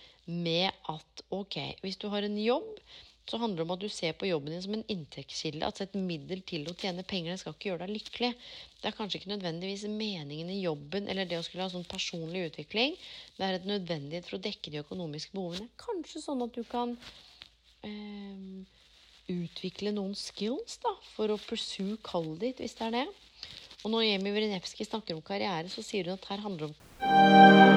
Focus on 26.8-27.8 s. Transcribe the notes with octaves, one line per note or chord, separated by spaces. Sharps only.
D#3 G3 C4 G5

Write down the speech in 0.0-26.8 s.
med at ok, hvis du har en jobb så handler det om at du ser på jobben din som en inntektskilde. Altså et middel til å tjene penger. Det skal ikke gjøre deg lykkelig. Det er kanskje ikke nødvendigvis meningen i jobben eller det å skulle ha sånn personlig utvikling. Det er et nødvendighet for å dekke de økonomiske behovene. Kanskje sånn at du kan eh, utvikle noen skills da, for å pursue kallet ditt, hvis det er det. Og når Jemi Vrinevskij snakker om karriere, så sier hun at her handler det om